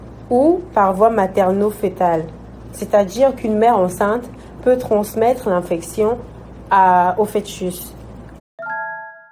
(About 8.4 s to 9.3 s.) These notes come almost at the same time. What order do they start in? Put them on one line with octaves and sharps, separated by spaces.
E5 F6 A5 G#6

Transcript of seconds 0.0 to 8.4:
ou par voie materno-fétale. C'est-à-dire qu'une mère enceinte peut transmettre l'infection au fœtus.